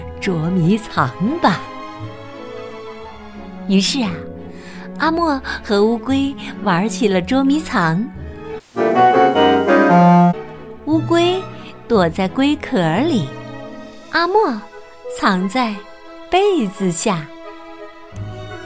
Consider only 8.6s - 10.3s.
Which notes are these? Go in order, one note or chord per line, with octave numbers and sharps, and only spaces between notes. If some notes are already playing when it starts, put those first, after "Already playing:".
A#2 E3 G3 A3 D4 G4
B2 F#3 B3 F#4
A#2 C#3 C4 F#4 G#4 A4
F#2 G#3 D#4 G4 A#4 F#5
G3 G#3 C#4 D#4 F4
F3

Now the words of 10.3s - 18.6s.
乌龟躲在龟壳里，阿莫藏在被子下。